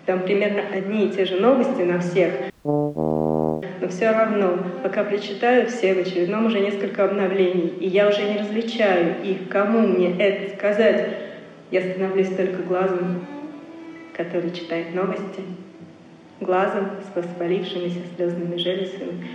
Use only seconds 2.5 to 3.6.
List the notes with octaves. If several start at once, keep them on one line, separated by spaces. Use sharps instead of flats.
D3
D#2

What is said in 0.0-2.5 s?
Там примерно одни и те же новости на всех,